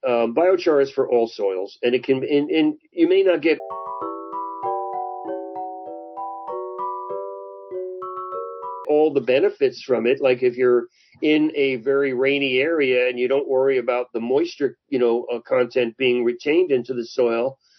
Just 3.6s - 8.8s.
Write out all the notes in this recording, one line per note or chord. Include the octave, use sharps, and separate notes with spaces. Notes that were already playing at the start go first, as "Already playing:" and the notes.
Already playing: G4 A#4 C#5 E5 G5
A#5 C#6
B5 D6
E4 G4 B4 D5 C#6 E6
B5 D6
F#4 A#4 D5 G5 B5
F#5
E4 G4 C#5
F#5 A#5
E4 B4 D5
G5 B5
F#4 B4 D5 A#5 C#6
B5 D6
G4 B4 D5
F#4 C#5
C#6 E6
C#6 E6
G4 A#4 C#5 C#6 E6
B5 D6